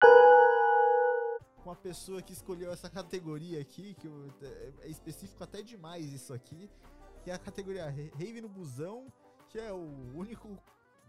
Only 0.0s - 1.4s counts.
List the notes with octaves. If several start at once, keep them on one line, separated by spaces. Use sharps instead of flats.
A#4 B4 G#5 F#6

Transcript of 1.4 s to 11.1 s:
com a pessoa que escolheu essa categoria aqui, que eu- é- é específico até demais isso aqui, que é a categoria Rave no Busão, que é o único